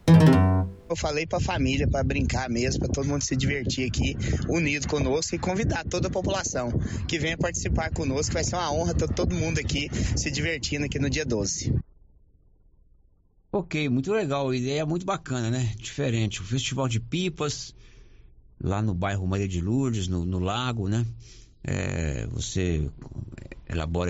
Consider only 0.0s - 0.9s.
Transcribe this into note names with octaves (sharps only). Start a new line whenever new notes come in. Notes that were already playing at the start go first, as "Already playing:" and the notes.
E3
G#2
D#3
C3
F#2